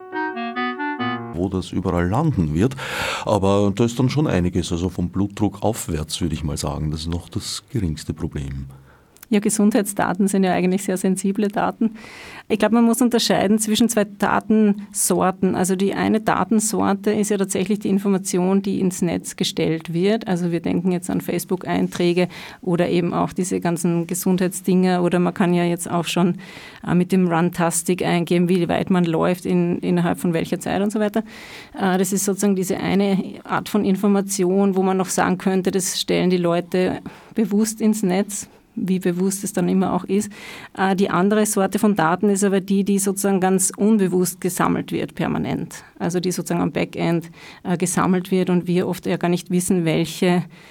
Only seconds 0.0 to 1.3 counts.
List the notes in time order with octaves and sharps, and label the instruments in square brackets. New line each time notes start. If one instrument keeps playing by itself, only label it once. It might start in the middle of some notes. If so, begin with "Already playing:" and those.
Already playing: [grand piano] F#4
[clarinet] D#4 [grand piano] F#4
[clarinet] A#3
[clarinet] B3 [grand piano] F#4
[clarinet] D4
[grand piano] A#2 [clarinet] B3